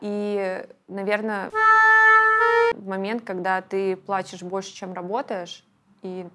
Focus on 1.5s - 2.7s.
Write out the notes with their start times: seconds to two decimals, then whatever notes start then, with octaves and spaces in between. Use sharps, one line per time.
1.55 A4
2.40 A#4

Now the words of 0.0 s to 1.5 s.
И, наверное,